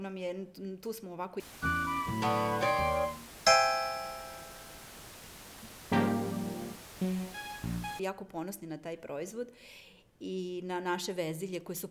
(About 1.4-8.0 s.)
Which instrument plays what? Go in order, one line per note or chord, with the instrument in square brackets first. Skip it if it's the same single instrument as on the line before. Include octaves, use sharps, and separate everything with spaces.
[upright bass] E2 C#4 [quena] D6 [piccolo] F#6
[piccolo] B5
[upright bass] A2 F#3
[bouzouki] D3 B3 [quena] C#6
[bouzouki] D#3 C#5 D5 [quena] G5 [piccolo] C6
[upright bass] D#2
[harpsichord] C5 E5 G5 G#5
[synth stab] G#2 C#3 F3 G3 A#3 G4
[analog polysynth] F#3
G#5
A#1
G#5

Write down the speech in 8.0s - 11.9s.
jako ponosni na taj proizvod i na naše vezilje koje su